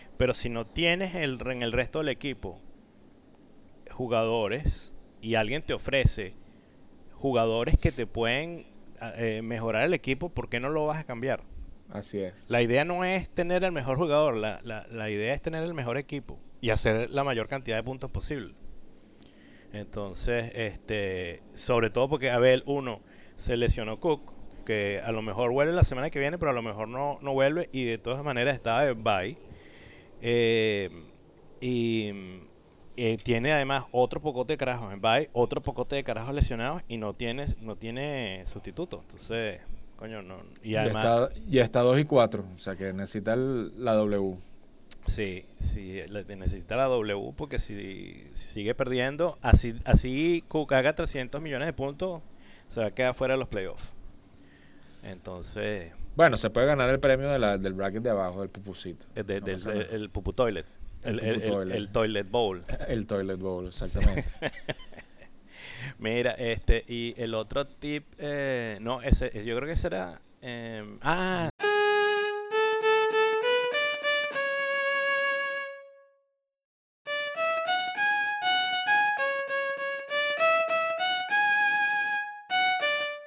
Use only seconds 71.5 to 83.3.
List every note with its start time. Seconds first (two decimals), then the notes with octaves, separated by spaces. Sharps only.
71.61 G#4
72.52 A4
72.82 A4
73.12 A4
73.43 B4
73.73 D5
74.03 D5
74.33 C#5
77.07 D5
77.37 E5
77.67 F#5
77.97 G#5
78.43 F#5
78.88 G#5
79.19 C#5
79.49 C#5
79.79 C#5
80.10 D5
80.39 E5
80.70 E5
80.99 F#5
81.30 G#5
82.51 F#5
82.81 D5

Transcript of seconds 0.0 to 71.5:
pero si no tienes el, en el resto del equipo jugadores y alguien te ofrece jugadores que te pueden eh, mejorar el equipo, ¿por qué no lo vas a cambiar? Así es. La idea no es tener el mejor jugador, la, la, la, idea es tener el mejor equipo y hacer la mayor cantidad de puntos posible. Entonces, este, sobre todo porque Abel, uno, se lesionó Cook, que a lo mejor vuelve la semana que viene, pero a lo mejor no, no vuelve y de todas maneras está de bye. Eh, y eh, tiene además otro pocote de carajos en bye, otro pocote de carajos lesionados y no tiene, no tiene sustituto. Entonces, y, está, y está 2 y 4, o sea que necesita la W. Sí, sí, necesita la W porque si, sigue perdiendo, así, así Cook haga 300 millones de puntos, se va a quedar fuera de los playoffs. Entonces... Bueno, se puede ganar el premio de la, del bracket de abajo, del pupucito. El, el, pupu toilet. El, el, toilet bowl. El toilet bowl, exactamente. Mira, este, y el otro tip, eh, no, ese, yo creo que será, em, ah,